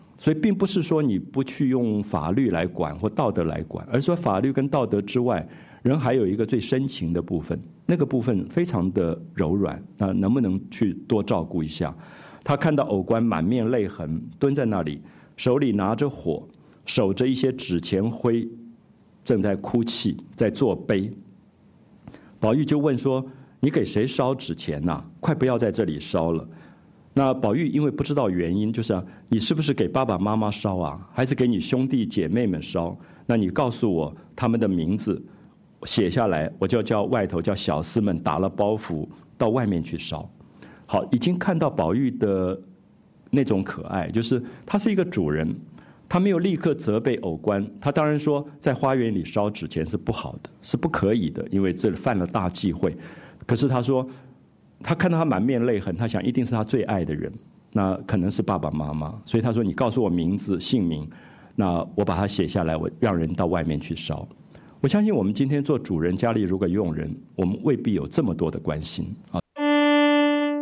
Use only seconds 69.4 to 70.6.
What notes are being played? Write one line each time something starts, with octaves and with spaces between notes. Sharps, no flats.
D4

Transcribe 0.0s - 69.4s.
所以并不是说你不去用法律来管或道德来管，而是说法律跟道德之外。人还有一个最深情的部分，那个部分非常的柔软啊，能不能去多照顾一下？他看到偶官满面泪痕，蹲在那里，手里拿着火，守着一些纸钱灰，正在哭泣，在作悲。宝玉就问说：“你给谁烧纸钱呐？快不要在这里烧了。”那宝玉因为不知道原因，就是你是不是给爸爸妈妈烧啊，还是给你兄弟姐妹们烧？那你告诉我他们的名字。写下来，我就叫外头叫小厮们打了包袱到外面去烧。好，已经看到宝玉的那种可爱，就是他是一个主人，他没有立刻责备偶官。他当然说，在花园里烧纸钱是不好的，是不可以的，因为这犯了大忌讳。可是他说，他看到他满面泪痕，他想一定是他最爱的人，那可能是爸爸妈妈。所以他说：“你告诉我名字姓名，那我把它写下来，我让人到外面去烧。”我相信我们今天做主人，家里如果佣人，我们未必有这么多的关心啊。